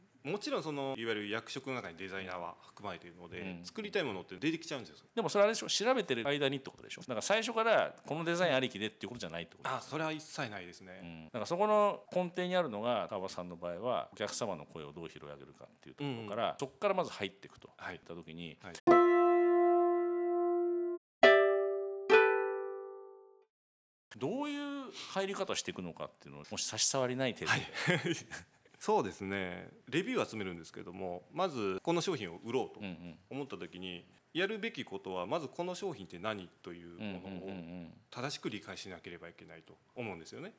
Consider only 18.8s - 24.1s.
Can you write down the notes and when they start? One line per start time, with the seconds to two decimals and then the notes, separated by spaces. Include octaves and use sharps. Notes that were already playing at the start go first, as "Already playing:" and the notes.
18.87 F4 E5
21.23 G4 D5 E5
22.10 G4 A4 B4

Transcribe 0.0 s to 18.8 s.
もちろんそのいわゆる役職の中にデザイナーは含まれているので、うん。作りたいものって出てきちゃうんですよ。でもそれあれでしょ？調べてる間にってことでしょ？だから最初からこのデザインありきでっていうことじゃないってこと？あそれは一切ないですね。うん、だからそこの根底にあるのが川端さんの場合はお客様の声をどう拾い上げるかっていうところから、そこからまず入っていくとはい。いった時に、はい。